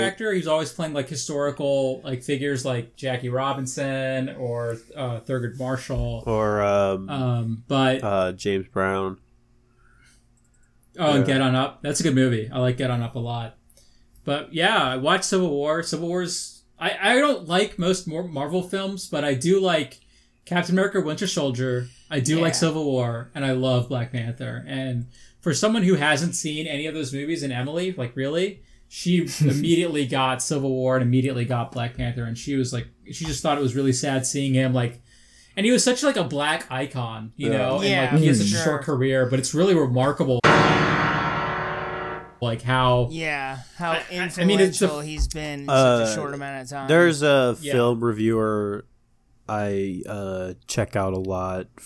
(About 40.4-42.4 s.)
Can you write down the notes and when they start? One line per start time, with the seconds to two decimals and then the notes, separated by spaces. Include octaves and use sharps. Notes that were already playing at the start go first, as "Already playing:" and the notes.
40.44 A1 D2 A#2 D3 D#3 F#3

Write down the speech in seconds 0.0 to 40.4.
actor. He was always playing like historical like figures like Jackie Robinson or uh, Thurgood Marshall. Or um, Um, but uh, James Brown. Oh, and Get On Up. That's a good movie. I like Get On Up a lot. But yeah, I watched Civil War. Civil War's. I, I don't like most more Marvel films, but I do like Captain America Winter Soldier. I do Yeah. like Civil War, and I love Black Panther. And for someone who hasn't seen any of those movies, and Emily, like really, she immediately got Civil War and immediately got Black Panther, and she was like, she just thought it was really sad seeing him like. And he was such like a black icon, you Yeah. know, Yeah, and like he has for such a short career, but it's really remarkable,